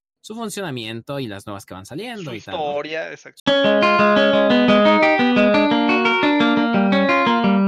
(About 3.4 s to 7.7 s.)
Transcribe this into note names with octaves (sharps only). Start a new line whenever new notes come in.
C#4
G#3
F4
G#3
C#4
G#3
B3
G#3
D#4
G4
B3
G#3
D4
A#3
F#4
A#4
D4
A#3
A#3
G3
C#4
F4
A#3
G3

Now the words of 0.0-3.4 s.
su funcionamiento y las nuevas que van saliendo Su y tal. ¿no? historia, exacto.